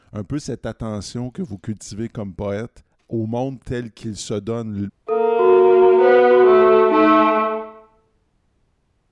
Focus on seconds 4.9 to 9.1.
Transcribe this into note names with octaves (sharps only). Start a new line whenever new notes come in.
A#3 A4
F#4
F#4
B3 C5
F#4
A3
A4
A3 D#4